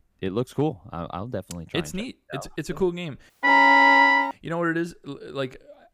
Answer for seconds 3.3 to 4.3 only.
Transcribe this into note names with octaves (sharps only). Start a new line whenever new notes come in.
C#4 A#5 B5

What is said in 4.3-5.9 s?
You know what it is? Like